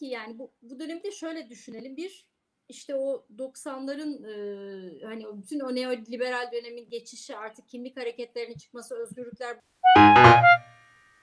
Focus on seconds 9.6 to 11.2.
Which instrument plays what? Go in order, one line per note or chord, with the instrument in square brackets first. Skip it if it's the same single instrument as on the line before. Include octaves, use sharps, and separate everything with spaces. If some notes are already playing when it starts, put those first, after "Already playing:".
[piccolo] F#5
[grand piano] G#2 [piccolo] G#5
[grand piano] B2
A#2
[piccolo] F5